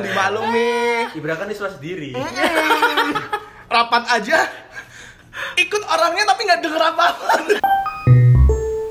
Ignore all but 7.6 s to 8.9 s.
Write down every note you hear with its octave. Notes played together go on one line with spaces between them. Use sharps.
G5
D#6
B2
C2
A4